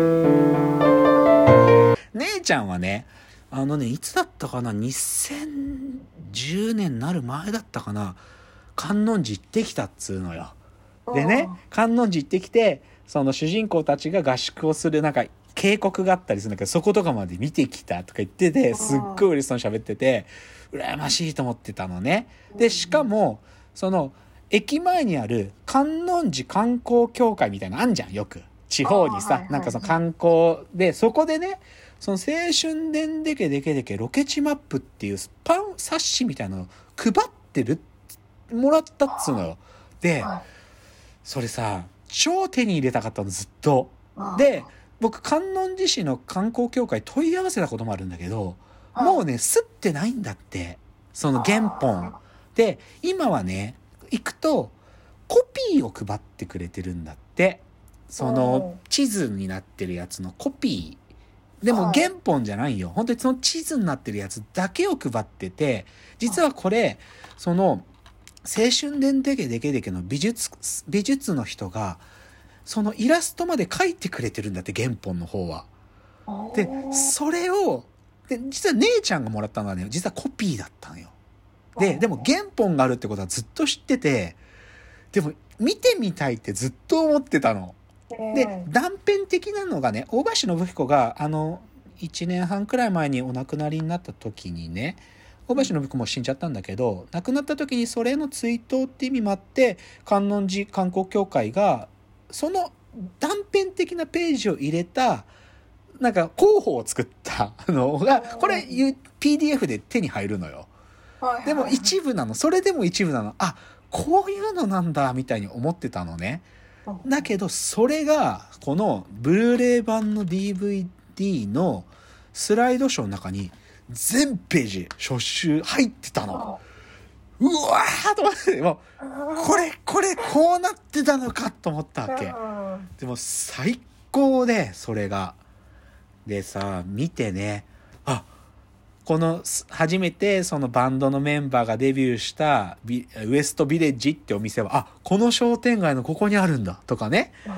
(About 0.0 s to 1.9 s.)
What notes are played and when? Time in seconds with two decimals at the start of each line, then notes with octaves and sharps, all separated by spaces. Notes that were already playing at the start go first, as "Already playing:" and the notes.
Already playing: E3
0.24 D3
0.54 D3
0.81 D5
0.85 D3 C5
0.97 C5
1.05 D5
1.16 D4
1.26 E5
1.47 A#2 C5
1.67 A#4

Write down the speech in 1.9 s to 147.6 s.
姉ちゃんはね、あのね、いつだったかな ?2010 年なる前だったかな？観音寺行ってきたっつうのよ。でね、観音寺行ってきて、その主人公たちが合宿をする、なんか、渓谷があったりするんだけど、そことかまで見てきたとか言ってて、すっごい嬉しそうに喋ってて、羨ましいと思ってたのね。で、しかも、その、駅前にある観音寺観光協会みたいなのあんじゃん、よく。地方にさなんかその観光で、そこでね、その青春伝でけでけでけロケ地マップっていうパン冊子みたいなのを配ってる、もらったっつうのよ。で、はいそれさ、超手に入れたかったの、ずっと。あで、僕、観音寺市の観光協会問い合わせたこともあるんだけど、はいもうね、すってないんだって。その原本。で、今はね、行くと、コピーを配ってくれてるんだって。その、地図になってるやつのコピー。でもはい原本じゃないよ。本当にその地図になってるやつだけを配ってて、実はこれ、その、青春伝でけでけでけの美術、美術の人が、そのイラストまで描いてくれてるんだって、原本の方は。で、それを、で、実は姉ちゃんがもらったのはね、実はコピーだったのよ。で、でも原本があるってことはずっと知ってて、でも見てみたいってずっと思ってたの。で、断片的なのがね、大林信彦が、あの、1年半くらい前にお亡くなりになった時にね、大林信彦も死んじゃったんだけど、亡くなった時にそれの追悼って意味もあって、観音寺観光協会が、その断片的なページを入れた、なんか候補を作ったのが、これ PDF で手に入るのよ。でも一部なの。それでも一部なの。あ、こういうのなんだ、みたいに思ってたのね。だけど、それが、このブルーレイ版の DVD の スライドショーの中に全ページ、初集入ってたの。うわーと思って、もう、これ、これ、こうなってたのかと思ったわけ。でも最高で、それが。でさ、見てね、あ、この、す初めてそのバンドのメンバーがデビューしたビウエストビレッジってお店は、あ、この商店街のここにあるんだとかね、